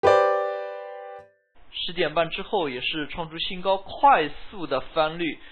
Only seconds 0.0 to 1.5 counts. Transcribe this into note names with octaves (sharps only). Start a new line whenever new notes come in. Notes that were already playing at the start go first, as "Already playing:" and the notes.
G4 B4 C5 D5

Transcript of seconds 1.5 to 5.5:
十点半之后也是创出新高，快速的翻绿。